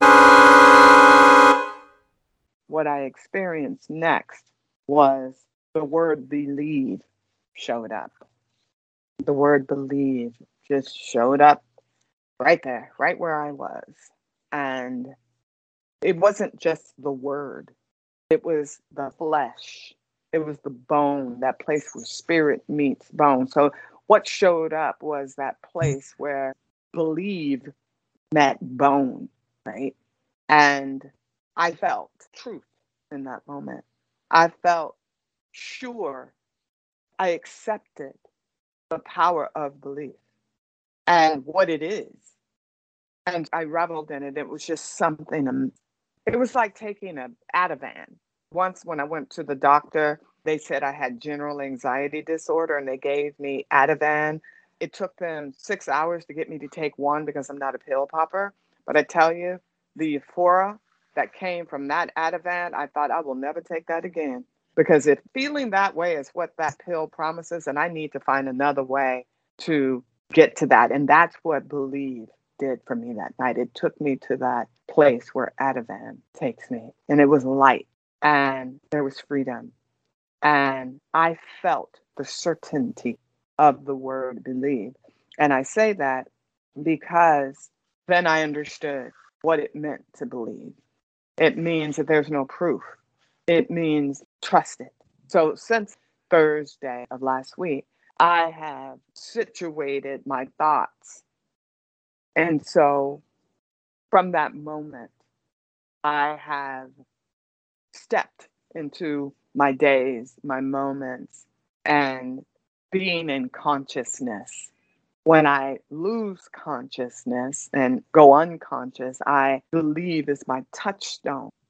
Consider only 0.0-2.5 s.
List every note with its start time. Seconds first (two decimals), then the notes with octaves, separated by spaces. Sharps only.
0.02 C#4 D4 G#4 B4 C5 G#5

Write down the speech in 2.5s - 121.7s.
what I experienced next was the word believe showed up. The word believe just showed up right there, right where I was. And it wasn't just the word, it was the flesh, it was the bone, that place where spirit meets bone. So, what showed up was that place where believe met bone, right? And I felt truth in that moment. I felt sure. I accepted the power of belief and what it is. And I reveled in it. It was just something it was like taking a Ativan. Once when I went to the doctor, they said I had general anxiety disorder and they gave me Ativan. It took them six hours to get me to take one because I'm not a pill popper. But I tell you, the euphoria that came from that Ativan, I thought I will never take that again. Because if feeling that way is what that pill promises, and I need to find another way to get to that. And that's what believe did for me that night. It took me to that place where Ativan takes me, and it was light, and there was freedom. And I felt the certainty of the word believe. And I say that because then I understood what it meant to believe. It means that there's no proof, it means trust it. So since Thursday of last week, I have situated my thoughts and so from that moment, I have stepped into my days, my moments, and being in consciousness. When I lose consciousness and go unconscious, I believe is my touchstone